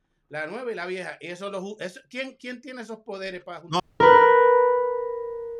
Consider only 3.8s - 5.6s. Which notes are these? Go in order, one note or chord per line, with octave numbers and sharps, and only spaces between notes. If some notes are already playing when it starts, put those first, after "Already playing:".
A#4 B4